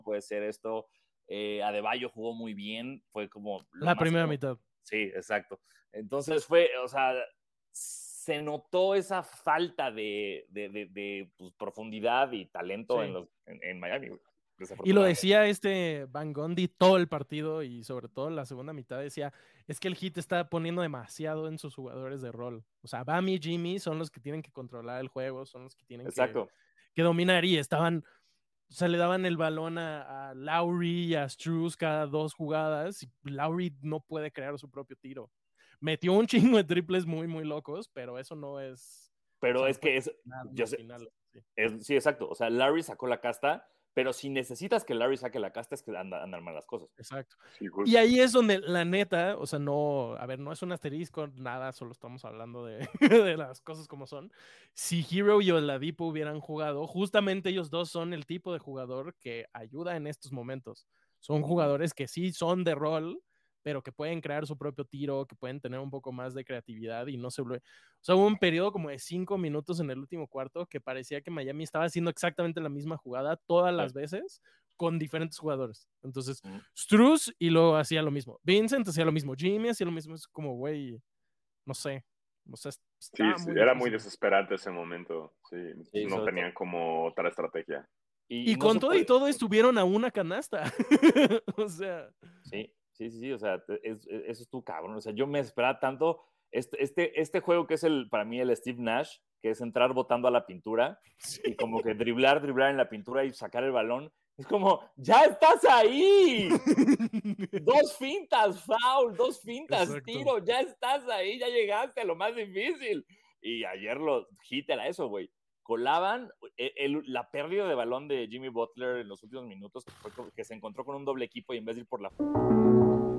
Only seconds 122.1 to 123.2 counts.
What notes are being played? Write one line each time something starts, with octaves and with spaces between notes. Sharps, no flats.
D4
B1
A3
B2
B1